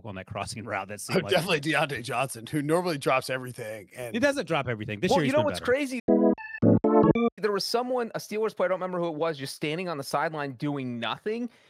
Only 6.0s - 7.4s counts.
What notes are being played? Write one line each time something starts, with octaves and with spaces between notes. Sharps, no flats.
G#3 B3 E4
A5
A2 F3 A3 B3 C#4 D4
A3 D4 F4 A4
D#3 E3 G#3 A4 C#5
A#3 D6